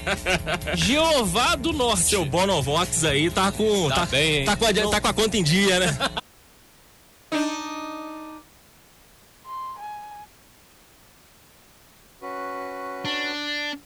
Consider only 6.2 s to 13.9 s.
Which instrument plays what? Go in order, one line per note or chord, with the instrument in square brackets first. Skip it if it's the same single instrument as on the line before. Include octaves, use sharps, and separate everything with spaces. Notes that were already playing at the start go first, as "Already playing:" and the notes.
[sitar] D4 D#4
[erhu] C6
G#5
[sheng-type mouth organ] C#4 F#4 B4
[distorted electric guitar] D4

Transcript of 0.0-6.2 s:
Jeová do Norte. Seu Bonovox aí tá com. Tá Tá, bem, tá, com a, tá com a conta em dia, né?